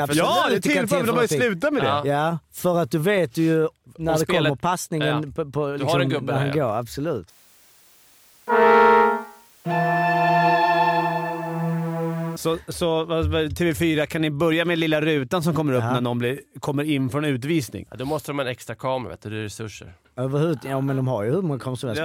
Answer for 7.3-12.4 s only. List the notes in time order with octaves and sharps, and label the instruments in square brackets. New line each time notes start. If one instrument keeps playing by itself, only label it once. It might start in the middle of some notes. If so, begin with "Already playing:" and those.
[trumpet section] A3 A#3 G#4 A#4
[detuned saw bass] E3 [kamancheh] F4 A5